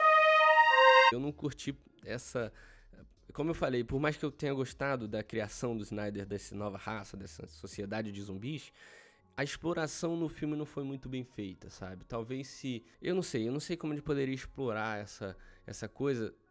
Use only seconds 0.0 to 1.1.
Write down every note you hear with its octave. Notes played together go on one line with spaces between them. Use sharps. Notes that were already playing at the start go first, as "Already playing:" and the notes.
Already playing: D#5
D#5
A#5
C5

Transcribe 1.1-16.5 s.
Eu não curti essa. Como eu falei, por mais que eu tenha gostado da criação do Snyder dessa nova raça, dessa sociedade de zumbis, a exploração no filme não foi muito bem feita, sabe? Talvez se. Eu não sei, eu não sei como ele poderia explorar essa, essa coisa.